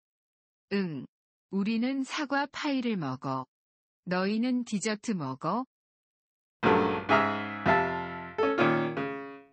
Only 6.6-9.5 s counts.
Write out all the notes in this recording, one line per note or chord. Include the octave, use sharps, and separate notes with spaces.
A#1 G2 C#3 F#3 A3
G#2 C#3 G#4 E5 A#5 F6
F2 C3 E5 F5 A5
C#4 A4
A#2 D#3 C#4 F4
C#3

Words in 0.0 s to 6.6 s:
응. 우리는 사과 파이를 먹어. 너희는 디저트 먹어?